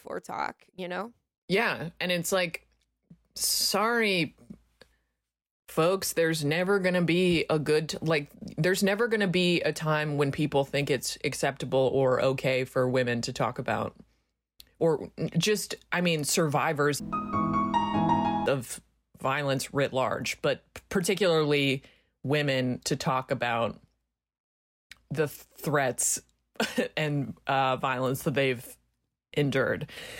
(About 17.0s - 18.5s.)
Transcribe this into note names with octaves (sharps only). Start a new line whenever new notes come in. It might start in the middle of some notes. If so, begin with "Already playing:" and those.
Already playing: G#2 E3 B3
D#6
G#2 E3 B3 C#6
C#6
A#5
G#2 E3 B3 G#5
A#5
G#5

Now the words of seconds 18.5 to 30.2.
of violence writ large, but particularly women to talk about the threats and uh, violence that they've endured.